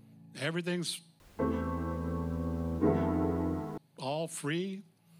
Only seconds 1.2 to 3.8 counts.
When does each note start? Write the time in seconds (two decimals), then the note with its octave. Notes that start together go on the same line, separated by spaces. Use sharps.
1.39 E2 E3 A3 C4
2.81 F2 D#3 G#3 B3 E4 A4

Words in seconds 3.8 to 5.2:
all free.